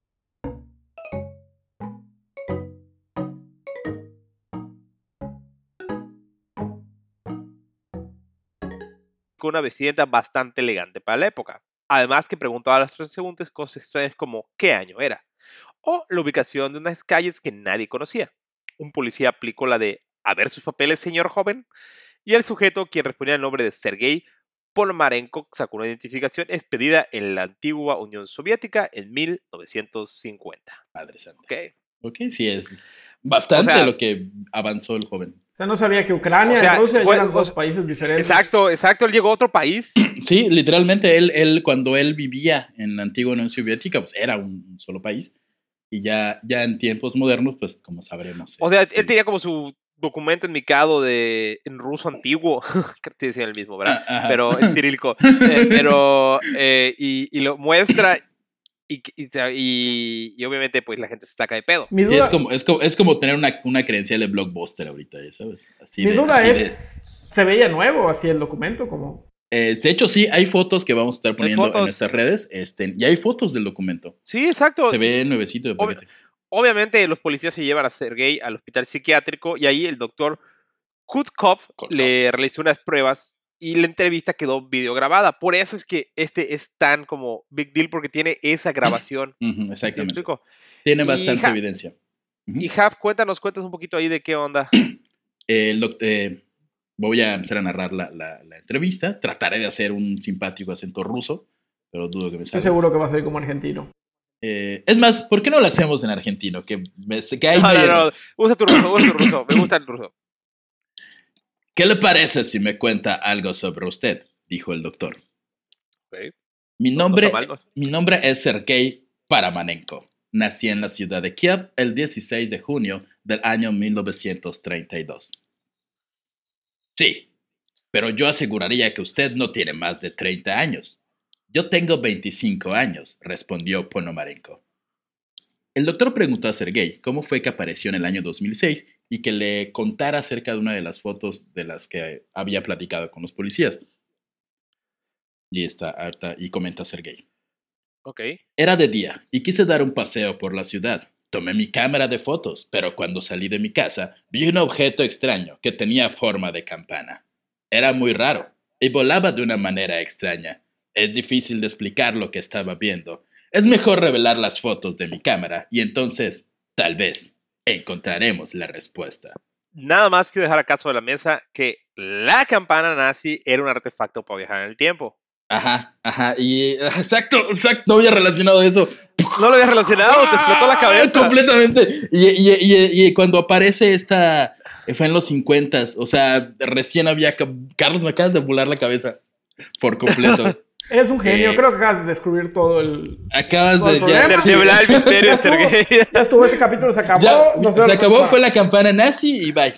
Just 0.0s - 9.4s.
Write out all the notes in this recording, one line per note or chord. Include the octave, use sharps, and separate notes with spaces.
C#2 B2 A#3
E5
D#5
F#2 C#3 G#3 C#5
A#2 G#3 B3
C#5
F#2 C#3 F#3 B3 D#4 B4
C#3 F#3 B3 D#4
C#5
B4
G#2 D#3 A#3 D#4 A#4
A#2 F#3 A#3 D#4
C#2 C#3 G#3
F#4
B2 G#3 B3 D#4 G#4
G#2 D#3 G#3 B3
A#2 F#3 A#3 D#4
E2 B2 F#3
D#2 D#3 F#3 C#4 G#4
A#4
G#4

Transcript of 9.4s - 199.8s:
con una vestimenta bastante elegante para la época. Además que preguntaba a los transeúntes cosas extrañas como qué año era, o la ubicación de unas calles que nadie conocía. Un policía aplicó la de a ver sus papeles, señor joven, y el sujeto, quien respondía el nombre de Sergei Polmarenko, sacó una identificación expedida en la antigua Unión Soviética en 1950. Madre santa. ¿ok? Ok, sí, es bastante O sea- lo que avanzó el joven. O sea, no sabía que Ucrania O sea, y Rusia fue- eran dos países diferentes. Exacto, exacto. Él llegó a otro país. Sí, literalmente él, él cuando él vivía en la antigua Unión Soviética, pues era un, un solo país. Y ya, ya en tiempos modernos, pues como sabremos. O sea, él tenía como su documento enmicado de en ruso antiguo. Que decían el mismo, ¿verdad? Ah, ajá. Pero en cirílico. Eh, pero, eh, y, y lo muestra. Y, y, obviamente, pues la gente se saca de pedo. Duda, es, como, es, como, es como tener una, una credencial de blockbuster ahorita, ya ¿sabes? Así mi de- duda así es, de- ¿se veía nuevo así el documento? Como... Eh, de hecho, sí, hay fotos que vamos a estar poniendo en nuestras redes. Este, y hay fotos del documento. Sí, exacto. Se ve nuevecito de paquete. Obviamente, los policías se llevan a Sergei al hospital psiquiátrico y ahí el doctor Kutkov le realizó unas pruebas y la entrevista quedó videograbada. Por eso es que este es tan como big deal porque tiene esa grabación. ¿Sí me exactamente. explico? Tiene bastante evidencia. Y Haf, cuéntanos, cuéntanos un poquito ahí de qué onda. El eh, voy a empezar a narrar la, la- la entrevista. Trataré de hacer un simpático acento ruso, pero dudo que me Estoy salga. seguro que va a salir como argentino. Eh, es más, ¿por qué no lo hacemos en argentino? Que, me, que No, no, no, usa tu ruso, usa tu ruso. Me gusta el ruso. ¿Qué le parece si me cuenta algo sobre usted? Dijo el doctor. Mi No- no nombre, mi nombre es Sergei Paramanenko. Nací en la ciudad de Kiev el 16 de junio del año 1932. Sí, pero yo aseguraría que usted no tiene más de 30 años. Yo tengo 25 años, respondió Ponomarenko. El doctor preguntó a Sergei cómo fue que apareció en el año 2006 y que le contara acerca de una de las fotos de las que había platicado con los policías. Y está harta y comenta Sergei. Ok. Era de día y quise dar un paseo por la ciudad. Tomé mi cámara de fotos, pero cuando salí de mi casa vi un objeto extraño que tenía forma de campana. Era muy raro y volaba de una manera extraña. Es difícil de explicar lo que estaba viendo. Es mejor revelar las fotos de mi cámara y entonces, tal vez, encontraremos la respuesta. Nada más que dejar acá sobre la mesa que la campana nazi era un artefacto para viajar en el tiempo. Ajá, ajá, y exacto, exacto, no había relacionado eso. No lo habías relacionado, te explotó la Ah, cabeza. Completamente. Y, y- y- y cuando aparece esta. Fue en los 50 o sea, recién había. ca- Carlos, me acabas de volar la cabeza por completo. Es un genio, Eh, creo que acabas de descubrir todo el... Acabas Todo de. ya- revelar el misterio. Sergei. Ya estuvo, este capítulo se acabó. ya, se acabó, fue la campana nazi y bye.